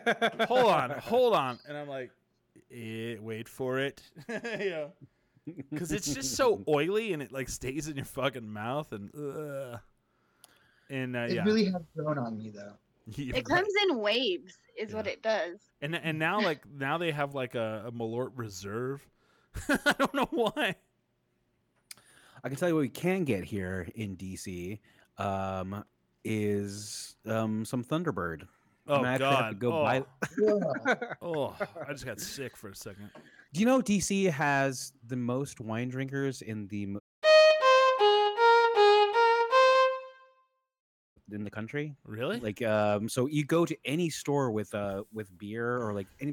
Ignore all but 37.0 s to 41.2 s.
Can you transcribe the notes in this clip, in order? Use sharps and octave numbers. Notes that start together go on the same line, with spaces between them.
D#5
C5
G#4
A#4
G#4
A#4
C5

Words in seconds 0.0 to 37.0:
hold on, hold on. And I'm like, eh, wait for it. yeah. Because it's just so oily and it like stays in your fucking mouth and ugh. And uh, It yeah. really has grown on me though. Yeah, It right. comes in waves, is what it does. and and now like now they have like a, a Malort reserve. I don't know why. I can tell you what we can get here in DC um, is um, some Thunderbird. Oh I'm have to god. go oh, buy- oh, I just got sick for a second. Do you know DC has the most wine drinkers in the